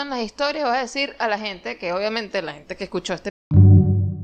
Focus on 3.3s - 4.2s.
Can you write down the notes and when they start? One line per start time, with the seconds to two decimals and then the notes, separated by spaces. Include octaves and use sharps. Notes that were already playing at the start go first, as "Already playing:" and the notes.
3.51 D3
3.54 G2
3.57 F#3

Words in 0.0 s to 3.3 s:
en las historias, voy a decir a la gente que obviamente la gente que escuchó este